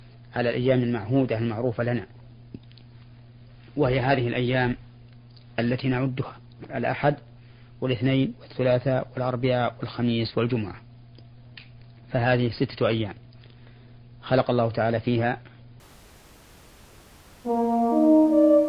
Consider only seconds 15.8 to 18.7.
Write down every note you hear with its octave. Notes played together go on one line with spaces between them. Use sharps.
A#3
D#4
D5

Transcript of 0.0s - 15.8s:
على الأيام المعهودة المعروفة لنا. وهي هذه الأيام التي نعدها الأحد والاثنين والثلاثاء والأربعاء والخميس والجمعة. فهذه ستة أيام خلق الله تعالى فيها